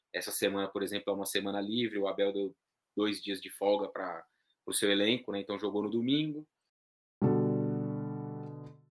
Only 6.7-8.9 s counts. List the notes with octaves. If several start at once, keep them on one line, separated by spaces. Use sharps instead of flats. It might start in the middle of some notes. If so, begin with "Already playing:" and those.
B2 D3 G3 F#4 A4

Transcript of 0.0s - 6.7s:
Essa semana, por exemplo, é uma semana livre, o Abel deu dois dias de folga para o seu elenco, né? Então jogou no domingo,